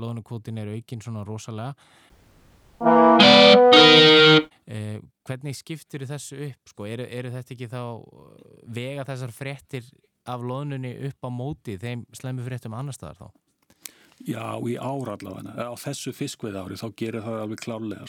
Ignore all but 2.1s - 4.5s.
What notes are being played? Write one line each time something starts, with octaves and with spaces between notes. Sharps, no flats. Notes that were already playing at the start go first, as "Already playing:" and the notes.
E3 A#3
G#3 B3 D5
D#4 A#4